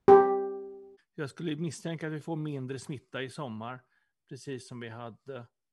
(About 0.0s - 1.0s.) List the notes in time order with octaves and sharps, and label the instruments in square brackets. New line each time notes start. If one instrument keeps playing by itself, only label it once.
[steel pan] G4